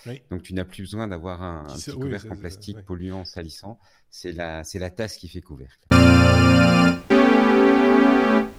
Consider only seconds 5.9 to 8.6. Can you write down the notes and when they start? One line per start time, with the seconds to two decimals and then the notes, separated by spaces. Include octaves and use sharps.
5.91 F2 A#2 C4 D5 F6 D#7
7.10 A3 B3 C#4 G4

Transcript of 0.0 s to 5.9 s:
Donc tu n'as plus besoin d'avoir un, un petit couvercle en plastique polluant, salissant. C'est la, c'est la tasse qui fait couvercle.